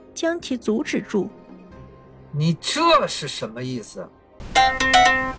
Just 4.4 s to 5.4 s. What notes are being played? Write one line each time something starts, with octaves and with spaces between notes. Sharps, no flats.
C4 F5 G5
C4
E5 F#5
C4